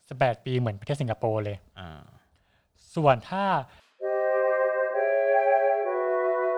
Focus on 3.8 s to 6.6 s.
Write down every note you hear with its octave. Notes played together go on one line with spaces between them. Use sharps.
G4 C5 D#5
G#4 C#5 E5 G5
F#4 B4 E5